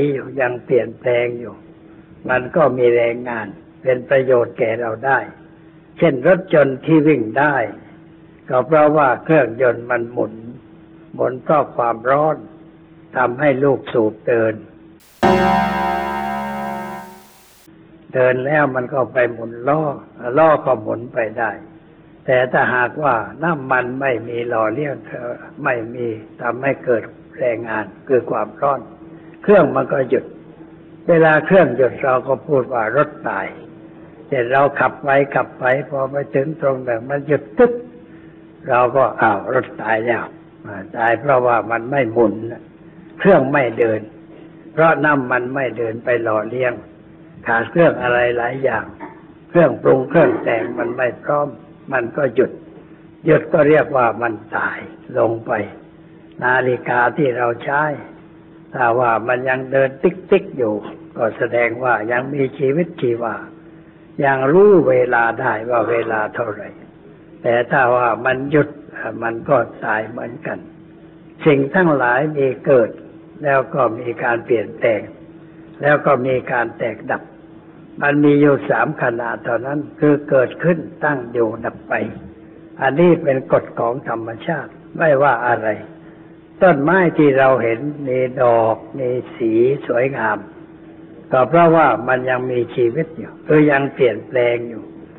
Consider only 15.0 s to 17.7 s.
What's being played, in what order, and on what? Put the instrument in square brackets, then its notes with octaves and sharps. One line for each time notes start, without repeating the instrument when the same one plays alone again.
[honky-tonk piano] C#2 F#3